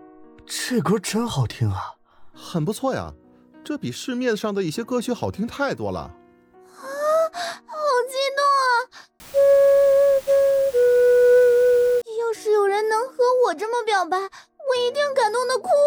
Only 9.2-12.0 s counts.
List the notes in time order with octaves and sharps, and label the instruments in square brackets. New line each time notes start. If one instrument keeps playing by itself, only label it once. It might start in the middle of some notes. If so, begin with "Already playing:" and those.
[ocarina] C#5
C#5
B4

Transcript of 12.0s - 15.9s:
要是有人能和我这么表白，我一定感动的哭